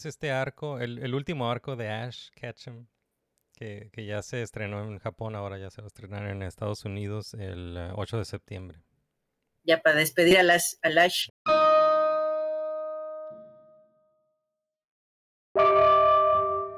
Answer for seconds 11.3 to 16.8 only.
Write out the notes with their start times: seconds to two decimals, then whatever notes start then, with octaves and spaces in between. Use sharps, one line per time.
11.46 D#4 D#6
15.56 G4 D#5 E5 D6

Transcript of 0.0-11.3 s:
este arco, el, el último arco de Ash Ketchum, que, que ya se estrenó en Japón, ahora ya se va a estrenar en Estados Unidos el eh, 8 de septiembre. Ya para despedir a las a Lash